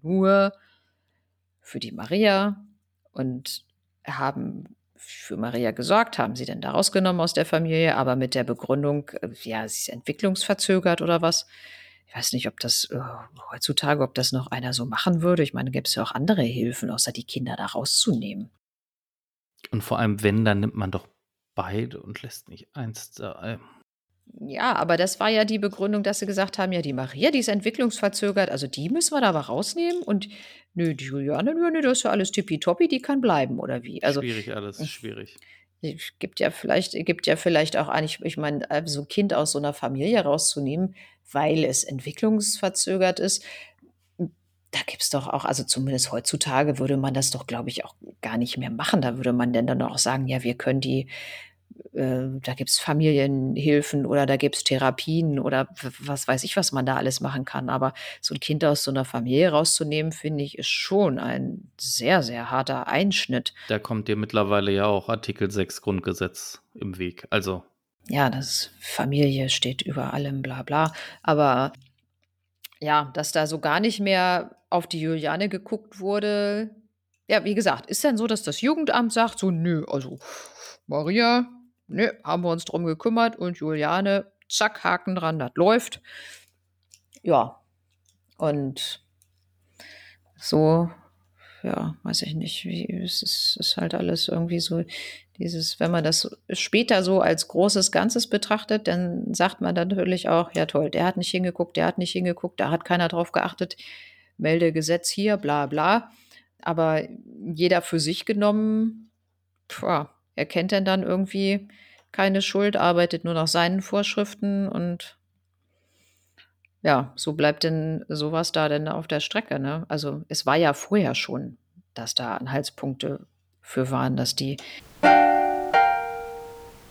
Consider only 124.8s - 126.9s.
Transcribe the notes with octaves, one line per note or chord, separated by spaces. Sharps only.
D4 F#4 F5 G5
A#4 F5 G5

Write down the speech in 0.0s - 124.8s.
nur für die Maria und haben für Maria gesorgt, haben sie denn da rausgenommen aus der Familie, aber mit der Begründung, äh, ja, sie ist entwicklungsverzögert oder was. Ich weiß nicht, ob das äh, heutzutage, ob das noch einer so machen würde. Ich meine, gäbe es ja auch andere Hilfen, außer die Kinder da rauszunehmen. Und vor allem, wenn, dann nimmt man doch beide und lässt nicht eins da. Ja, aber das war ja die Begründung, dass sie gesagt haben, ja, die Maria, die ist entwicklungsverzögert, also die müssen wir da aber rausnehmen und nö, die Juliane, nö, nö, das ist ja alles tippitoppi, die kann bleiben oder wie? Also schwierig alles, schwierig. Es gibt ja vielleicht, gibt ja vielleicht auch eigentlich, ich meine, so ein Kind aus so einer Familie rauszunehmen, weil es entwicklungsverzögert ist, da gibt's doch auch, also zumindest heutzutage würde man das doch, glaube ich, auch gar nicht mehr machen. Da würde man denn dann auch sagen, ja, wir können die äh, da gibt's Familienhilfen oder da gibt's Therapien oder was weiß ich, was man da alles machen kann. Aber so ein Kind aus so einer Familie rauszunehmen, finde ich, ist schon ein sehr, sehr harter Einschnitt. Da kommt dir mittlerweile ja auch Artikel 6 Grundgesetz im Weg. Also. Ja, das Familie steht über allem, bla bla. Aber ja, dass da so gar nicht mehr auf die Juliane geguckt wurde. Ja, wie gesagt, ist denn so, dass das Jugendamt sagt, so, nö, also Maria, ne, haben wir uns drum gekümmert und Juliane, zack, Haken dran, das läuft. Ja, und so, ja, weiß ich nicht, wie, es ist, ist halt alles irgendwie so, dieses, wenn man das später so als großes Ganzes betrachtet, dann sagt man natürlich auch, ja toll, der hat nicht hingeguckt, der hat nicht hingeguckt, da hat keiner drauf geachtet, Meldegesetz hier, bla bla. Aber jeder für sich genommen, pff, er kennt denn dann irgendwie, keine Schuld, arbeitet nur nach seinen Vorschriften und ja, so bleibt denn sowas da denn auf der Strecke. Ne? Also es war ja vorher schon, dass da Anhaltspunkte für waren, dass die